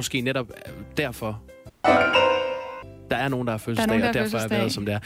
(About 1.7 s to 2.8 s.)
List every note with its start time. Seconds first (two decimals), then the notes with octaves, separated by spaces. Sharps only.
1.84 B3 C4 D#4 D5 E5 F#5
1.97 F6 D7
2.13 B4 C5 A#5 E7 F7